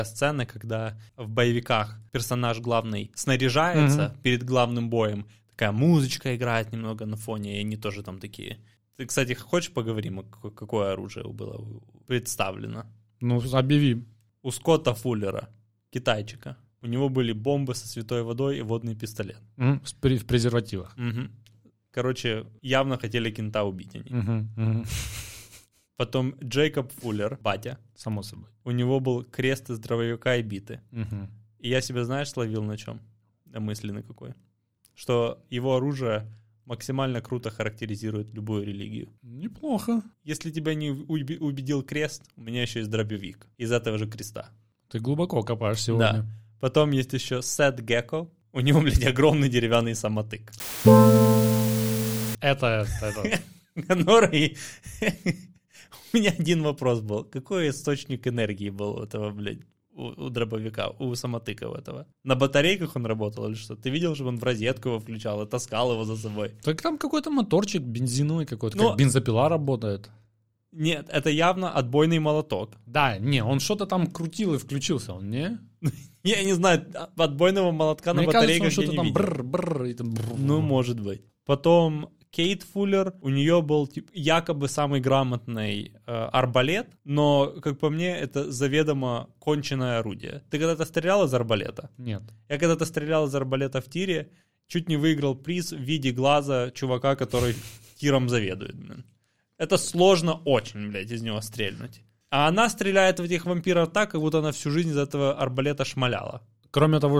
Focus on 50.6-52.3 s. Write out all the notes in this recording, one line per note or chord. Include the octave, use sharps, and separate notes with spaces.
A#2 A3 A4 C5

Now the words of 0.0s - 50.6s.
сцена, когда в боевиках персонаж главный снаряжается перед главным боем. Такая музычка играет немного на фоне, и они тоже там такие. Ты, кстати, хочешь поговорим, какое- оружие было представлено? Ну, объяви. У Скотта Фуллера, китайчика, у него были бомбы со святой водой и водный пистолет. При- В презервативах. Мгм. Короче, явно хотели кента убить они. Потом Джейкоб Фуллер, батя, Само собой. у него был крест из дробовика и биты. Мгм. И я себя, знаешь, словил на чем? На мысли на какой? Что его оружие максимально круто характеризует любую религию. Неплохо. Если тебя не убедил крест, у меня еще есть дробовик из этого же креста. Ты глубоко копаешь сегодня. Да. Потом есть еще Сет Гекко. У него, блядь, огромный деревянный самотык.